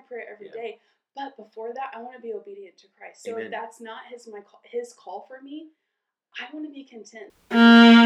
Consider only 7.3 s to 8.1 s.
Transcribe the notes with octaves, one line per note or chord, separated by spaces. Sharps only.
A#3